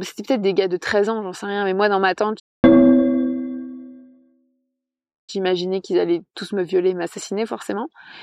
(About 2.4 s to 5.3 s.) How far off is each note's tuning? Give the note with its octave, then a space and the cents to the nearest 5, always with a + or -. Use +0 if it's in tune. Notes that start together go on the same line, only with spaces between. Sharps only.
C4 -40 E4 +0 C#5 +5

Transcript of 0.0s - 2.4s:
c'était peut-être des gars de 13 ans, j'en sais rien, mais moi dans ma tente,